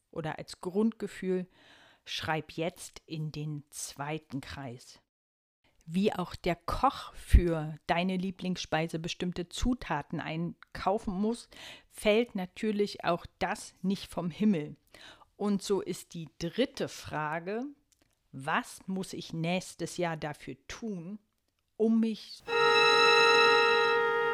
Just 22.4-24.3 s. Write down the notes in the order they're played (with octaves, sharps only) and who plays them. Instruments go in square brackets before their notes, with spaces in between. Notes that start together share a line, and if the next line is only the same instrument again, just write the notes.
[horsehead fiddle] G#4 A#4 [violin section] E6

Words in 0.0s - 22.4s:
oder als Grundgefühl, schreib jetzt in den zweiten Kreis. Wie auch der Koch für deine Lieblingsspeise bestimmte Zutaten einkaufen muss, fällt natürlich auch das nicht vom Himmel. Und so ist die dritte Frage, was muss ich nächstes Jahr dafür tun, um mich